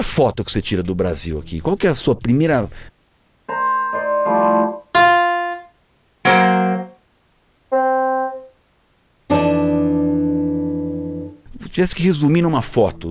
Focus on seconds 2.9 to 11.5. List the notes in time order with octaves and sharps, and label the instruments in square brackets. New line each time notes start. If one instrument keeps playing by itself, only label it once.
[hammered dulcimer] C5 A#5
C5 D5 D#5
F3 G3 A3 E4
[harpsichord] F4
[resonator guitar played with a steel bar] F#3 A#3 C5
[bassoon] C4
[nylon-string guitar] F2 E3 D4 D#4 D5 A5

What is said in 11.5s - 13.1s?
tivesse que resumir numa foto,